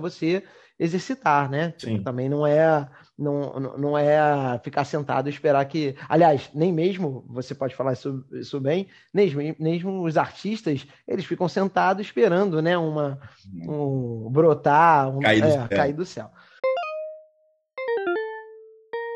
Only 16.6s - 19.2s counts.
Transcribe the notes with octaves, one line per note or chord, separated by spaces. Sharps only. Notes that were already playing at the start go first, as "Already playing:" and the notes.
C5
F5
D#5
C5
A#4
G4
F4
A4
A#4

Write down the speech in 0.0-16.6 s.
você exercitar, né? Sim. Também não é não, não é ficar sentado e esperar que. Aliás, nem mesmo, você pode falar isso, isso bem, mesmo, mesmo os artistas, eles ficam sentados esperando, né? Uma, um brotar, um, cair, do é, cair do céu.